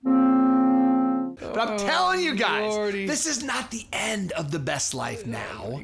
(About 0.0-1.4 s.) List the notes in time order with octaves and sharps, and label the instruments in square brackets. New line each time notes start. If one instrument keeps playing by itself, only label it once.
[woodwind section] C#3 F3 A#3 C4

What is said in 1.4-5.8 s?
But I'm Oh, telling you guys, Lordy. this is not the end of the best life now.